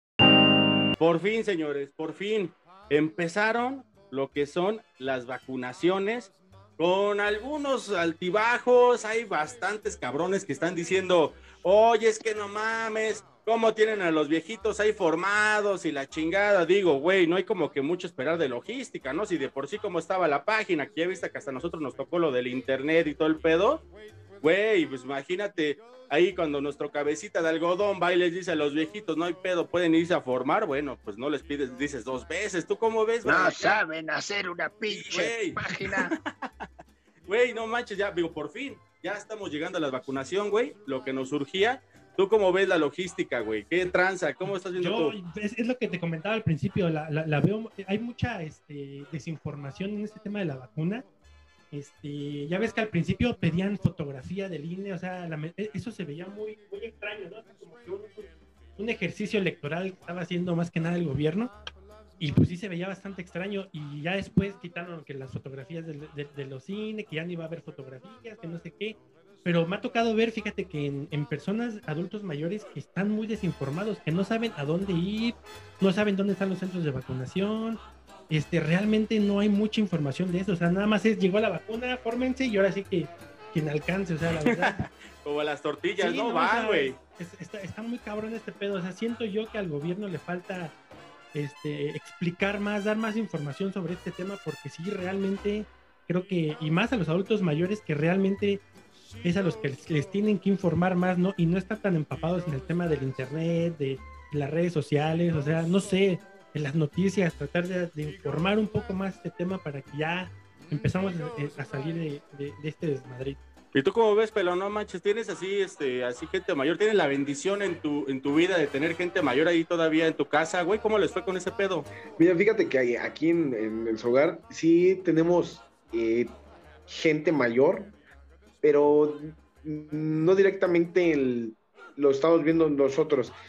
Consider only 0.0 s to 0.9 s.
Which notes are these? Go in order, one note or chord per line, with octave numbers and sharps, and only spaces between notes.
G#2 D#3 G3 C4 D#4 F7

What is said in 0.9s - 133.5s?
Por fin, señores, por fin empezaron lo que son las vacunaciones. Con algunos altibajos, hay bastantes cabrones que están diciendo, oye, es que no mames, ¿cómo tienen a los viejitos ahí formados y la chingada? Digo, güey, no hay como que mucho esperar de logística, ¿no? Si de por sí como estaba la página, que ya viste que hasta nosotros nos tocó lo del internet y todo el pedo, güey, pues imagínate ahí cuando nuestro cabecita de algodón va y les dice a los viejitos, no hay pedo, pueden irse a formar, bueno, pues no les pides, dices dos veces, ¿tú cómo ves? No saben hacer una pinche güey. página. Güey, no manches, ya, digo, por fin, ya estamos llegando a la vacunación, güey, lo que nos surgía. ¿Tú cómo ves la logística, güey? ¿Qué tranza? ¿Cómo estás viendo Yo, tú? es, es lo que te comentaba al principio, la, la- la veo, hay mucha este, desinformación en este tema de la vacuna. Este, ya ves que al principio pedían fotografía del INE, o sea, la me- eso se veía muy, muy extraño, ¿no? Como que un, ejercicio electoral que estaba haciendo más que nada el gobierno. Y pues sí se veía bastante extraño. Y ya después quitaron que las fotografías de los INE, que ya no iba a haber fotografías, que no sé qué. pero me ha tocado ver, fíjate que en, en personas, adultos mayores que están muy desinformados, que no saben a dónde ir, no saben dónde están los centros de vacunación, este, realmente no hay mucha información de eso, o sea, nada más es, llegó la vacuna, fórmense y ahora sí que quien alcance, o sea, la verdad. Como las tortillas, Sí, no, no, o van, sea, güey. es- está, está muy cabrón este pedo. O sea, siento yo que al gobierno le falta este, explicar más, dar más información sobre este tema, porque sí, realmente creo que, y más a los adultos mayores, que realmente es a los que les, les tienen que informar más, ¿no? Y no están tan empapados en el tema del internet, de las redes sociales, o sea, no sé, en las noticias, tratar de, de informar un poco más este tema para que ya empezamos a, a salir de, de- de este desmadrito. ¿Y tú cómo ves, pero no manches? ¿Tienes así, este, así gente mayor? ¿Tienes la bendición en tu, en tu vida de tener gente mayor ahí todavía en tu casa, güey? ¿Cómo les fue con ese pedo? Mira, fíjate que hay- aquí en, en el hogar sí tenemos eh, gente mayor, pero no directamente el- lo estamos viendo nosotros.